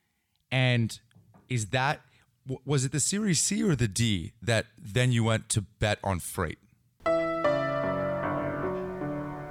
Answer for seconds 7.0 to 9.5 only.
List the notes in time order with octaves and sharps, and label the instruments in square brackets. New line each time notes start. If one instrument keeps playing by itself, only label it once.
[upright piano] E3 E5
C#3 D5
F#2
G1
F#3
D3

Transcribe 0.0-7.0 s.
and is that was it the Series C or the D that then you went to bet on freight?